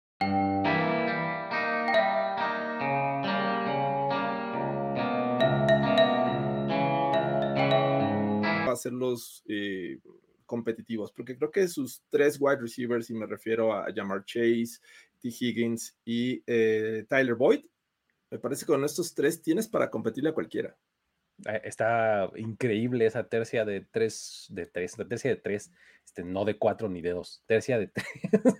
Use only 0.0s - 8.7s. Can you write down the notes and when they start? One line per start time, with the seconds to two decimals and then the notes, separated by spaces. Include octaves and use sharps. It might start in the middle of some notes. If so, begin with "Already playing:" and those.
0.21 G2 G5
0.65 E3 G3 A#3 E4
1.07 G3
1.51 A#3 D#4
1.88 G5
1.94 G3 E5
2.38 A#3 D#4
2.81 C#3
3.24 G3 A#3
3.67 C#3
4.11 G3 A#3
4.54 C#2
4.96 B2 A#3
5.40 C#2 E5
5.69 E5
5.83 B2 A#3
5.98 E5
6.27 C#2
6.70 C#3 E3
7.13 C#2 E5
7.42 D#5
7.56 C#3 E3 G5
7.71 E5
8.00 G#2
8.43 E3 A#3 E4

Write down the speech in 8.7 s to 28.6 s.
hacerlos eh, competitivos, porque creo que sus tres wide receivers, y me refiero a Jamar Chase, T. Higgins y eh, Tyler Boyd, me parece que con estos tres tienes para competirle a cualquiera. Eh, está increíble esa tercia de tres, de tres, la tercia de tres, este, no de cuatro ni de dos, tercia de tres